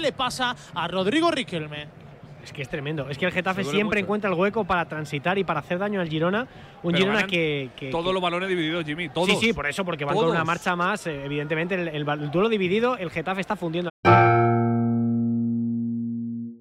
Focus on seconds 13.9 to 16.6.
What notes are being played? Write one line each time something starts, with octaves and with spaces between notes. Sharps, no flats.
A#2 A4 G5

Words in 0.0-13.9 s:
le pasa a Rodrigo Riquelme. Es que es tremendo. Es que el Getafe siempre mucho. encuentra el hueco para transitar y para hacer daño al Girona. Un Pero Girona que, que- Todos que- los balones divididos, Jimmy. Todos. Sí, sí, por eso, porque van con Todos. una marcha más. eh, Evidentemente, el, el- el duelo dividido, el Getafe está fundiendo